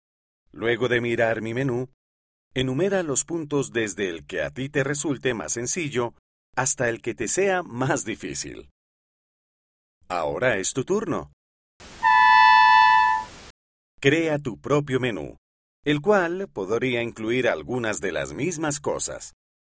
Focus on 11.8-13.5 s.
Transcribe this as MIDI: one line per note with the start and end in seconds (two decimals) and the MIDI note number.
12.04 13.21 81
12.04 13.21 83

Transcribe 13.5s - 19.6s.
Crea tu propio menú, el cual podría incluir algunas de las mismas cosas,